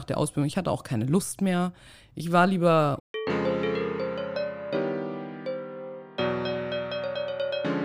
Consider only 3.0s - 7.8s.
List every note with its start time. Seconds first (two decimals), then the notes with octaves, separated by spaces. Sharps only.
3.14 A4
3.27 F2 C#3 F3 G#3 B4
3.45 C5
3.63 A4
3.75 A#4
4.00 C5
4.18 C#5
4.36 D5
4.72 D#3 G3 B3 E4 G4 C#5
5.46 C5
6.18 E2 B2 F#3 D5
6.45 D5
6.72 D5
6.92 D5
7.04 C#5
7.16 D5
7.28 C#5
7.40 C#5
7.52 D5
7.64 D3 F3 G#3 C#4 C#5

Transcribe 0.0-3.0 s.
der Ausbildung, ich hatte auch keine Lust mehr. Ich war lieber